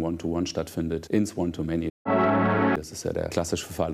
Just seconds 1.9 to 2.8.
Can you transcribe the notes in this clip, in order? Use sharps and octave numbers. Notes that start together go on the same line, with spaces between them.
G#2 F#3 A3 C#4 E5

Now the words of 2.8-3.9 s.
Das ist ja der klassische Fall.